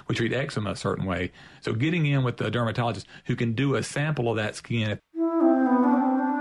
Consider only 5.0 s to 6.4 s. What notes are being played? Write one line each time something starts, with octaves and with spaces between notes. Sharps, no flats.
E4
C4
B3
D4
C4
D4